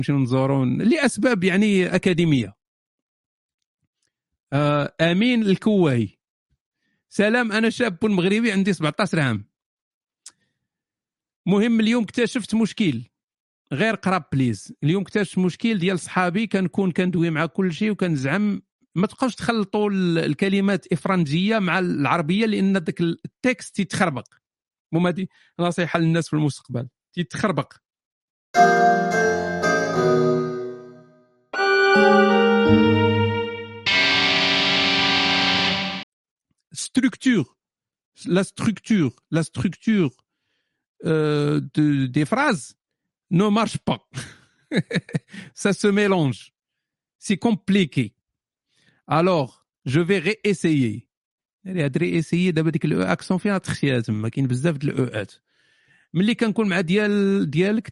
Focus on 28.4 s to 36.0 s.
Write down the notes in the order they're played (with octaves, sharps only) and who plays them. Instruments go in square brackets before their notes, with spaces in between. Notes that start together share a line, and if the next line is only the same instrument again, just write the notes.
[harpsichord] F3 G3 A#3 C4 F4 C5
F2 A3 C5 G#5
A1 D#4 G#4 C5 D6
B2 D#3 B3
[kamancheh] G4 F#6
[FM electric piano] G#3 C#5 G#5
[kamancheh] A#4
[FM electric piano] G#2 A3 D#4
[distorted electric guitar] F#2 G3